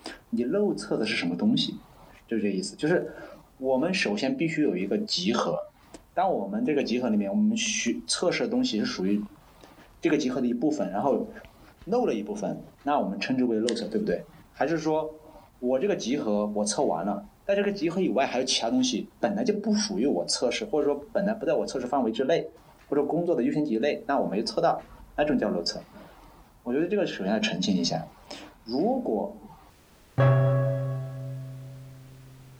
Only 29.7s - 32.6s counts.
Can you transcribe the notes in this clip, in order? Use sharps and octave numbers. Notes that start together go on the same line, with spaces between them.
C3 C#5 E5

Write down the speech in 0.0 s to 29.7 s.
你漏测的是什么东西？就是这意思，就是我们首先必须有一个集合。当我们这个集合里面，我们需测试的东西是属于这个集合的一部分，然后漏了一部分，那我们称之为漏测，对不对？还是说我这个集合我测完了，在这个集合以外还有其他东西本来就不属于我测试，或者说本来不在我测试范围之内，或者工作的优先级内，那我没测到，那种叫漏测。我觉得这个首先要澄清一下，如果